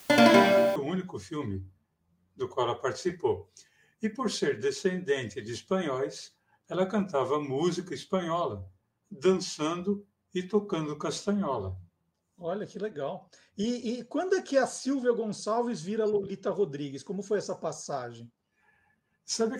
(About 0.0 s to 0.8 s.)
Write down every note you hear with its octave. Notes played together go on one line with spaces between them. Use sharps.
D4
A#3
E4
G3